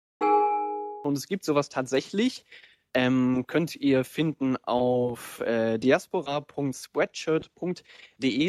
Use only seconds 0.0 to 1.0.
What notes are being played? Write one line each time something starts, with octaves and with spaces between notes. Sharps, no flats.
D#4 G#4 A#4 G#5